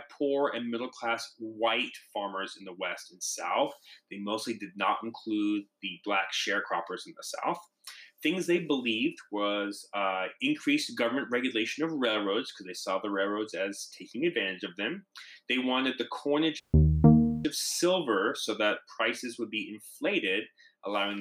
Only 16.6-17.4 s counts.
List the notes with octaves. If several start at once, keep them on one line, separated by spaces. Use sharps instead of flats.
D#2
D#3 A#3